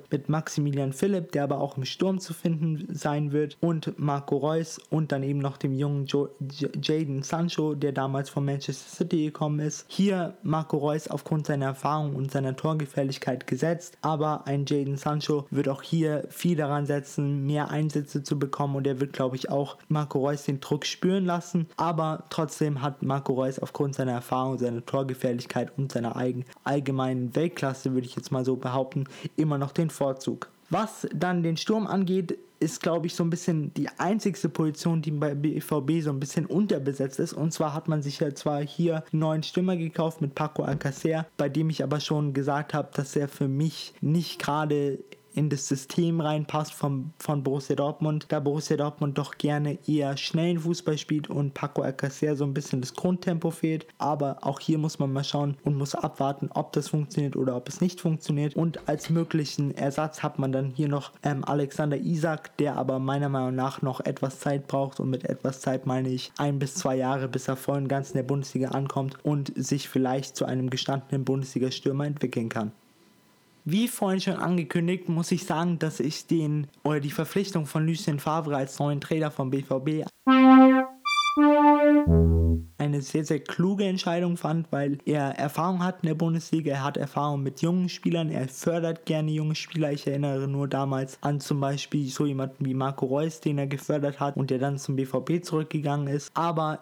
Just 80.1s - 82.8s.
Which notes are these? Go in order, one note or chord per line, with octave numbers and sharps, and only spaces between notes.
C4
D6
D4
E2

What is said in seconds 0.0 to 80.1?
mit Maximilian Philipp, der aber auch im Sturm zu finden sein wird, und Marco Reus und dann eben noch dem jungen Jaden Sancho, der damals von Manchester City gekommen ist. Hier Marco Reus aufgrund seiner Erfahrung und seiner Torgefährlichkeit gesetzt, aber ein Jaden Sancho wird auch hier viel daran setzen, mehr Einsätze zu bekommen und er wird, glaube ich, auch Marco Reus den Druck spüren lassen, aber trotzdem hat Marco Reus aufgrund seiner Erfahrung, seiner Torgefährlichkeit und seiner eigen, allgemeinen Weltklasse, würde ich jetzt mal so behaupten, immer noch den Vorzug. Was dann den Sturm angeht, ist, glaube ich, so ein bisschen die einzigste Position, die bei BVB so ein bisschen unterbesetzt ist. Und zwar hat man sich ja zwar hier einen neuen Stürmer gekauft mit Paco Alcacer, bei dem ich aber schon gesagt habe, dass er für mich nicht gerade in das System reinpasst von, von Borussia Dortmund, da Borussia Dortmund doch gerne eher schnellen Fußball spielt und Paco Alcacer so ein bisschen das Grundtempo fehlt. Aber auch hier muss man mal schauen und muss abwarten, ob das funktioniert oder ob es nicht funktioniert. Und als möglichen Ersatz hat man dann hier noch ähm, Alexander Isak, der aber meiner Meinung nach noch etwas Zeit braucht und mit etwas Zeit meine ich ein bis zwei Jahre, bis er voll und ganz in der Bundesliga ankommt und sich vielleicht zu einem gestandenen Bundesliga-Stürmer entwickeln kann. Wie vorhin schon angekündigt, muss ich sagen, dass ich den oder die Verpflichtung von Lucien Favre als neuen Trainer vom BVB